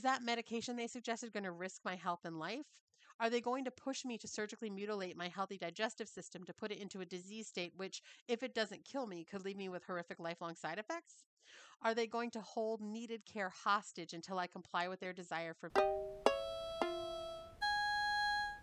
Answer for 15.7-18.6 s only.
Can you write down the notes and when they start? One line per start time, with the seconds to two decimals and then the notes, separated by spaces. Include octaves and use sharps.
15.75 G4 D#5
16.26 C#5 E5
16.81 F4
17.62 G#5